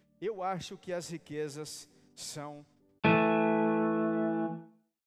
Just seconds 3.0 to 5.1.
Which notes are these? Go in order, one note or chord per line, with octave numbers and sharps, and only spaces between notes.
E3 A3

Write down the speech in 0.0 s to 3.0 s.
Eu acho que as riquezas são